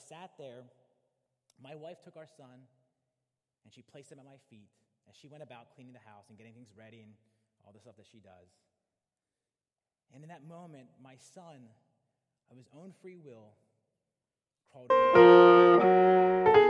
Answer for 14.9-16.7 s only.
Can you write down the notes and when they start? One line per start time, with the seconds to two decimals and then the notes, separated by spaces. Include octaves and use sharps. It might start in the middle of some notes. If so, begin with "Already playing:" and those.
Already playing: A#4 C5
15.15 F3 A#4
15.81 F#3
16.46 A4
16.54 G#4